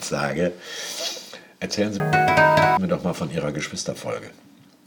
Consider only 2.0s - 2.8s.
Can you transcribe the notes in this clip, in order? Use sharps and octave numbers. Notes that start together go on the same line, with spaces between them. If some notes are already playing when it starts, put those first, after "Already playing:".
Already playing: D#3 F#3 A3 G#4
F#4
E4
D#4
E4
F#4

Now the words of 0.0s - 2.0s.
sage, Erzählen Sie